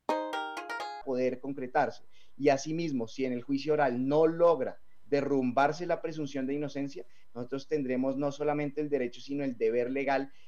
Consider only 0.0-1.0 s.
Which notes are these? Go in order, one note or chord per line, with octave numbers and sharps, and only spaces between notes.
D#4 G#4 C5
G4 A#4
F4 G#4
A#4
F4 G#4